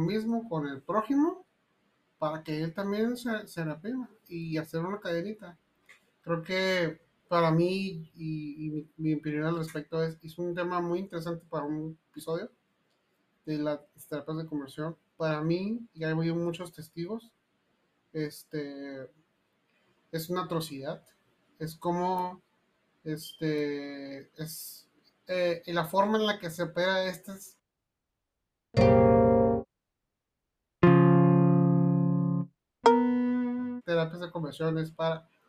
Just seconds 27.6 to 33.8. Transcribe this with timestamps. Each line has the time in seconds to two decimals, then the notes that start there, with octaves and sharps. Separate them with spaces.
28.77 C2 F#2 A#2 C#3 A#3 G4 C5
30.83 C#3 F3
32.86 B3 A#4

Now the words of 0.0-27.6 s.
mismo con el prójimo para que él también se, se reprima y hacer una cadenita. Creo que para mí, y, mi opinión al respecto es, es un tema muy interesante para un episodio de las terapias de conversión. Para mí, y hay muchos testigos, este, es una atrocidad. Es como, este, es, eh, la forma en la que se opera estas